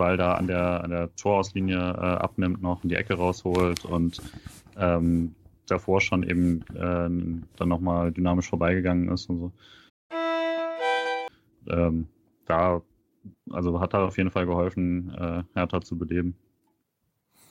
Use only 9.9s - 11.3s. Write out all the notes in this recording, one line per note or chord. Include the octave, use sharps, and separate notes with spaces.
E4
B4 G5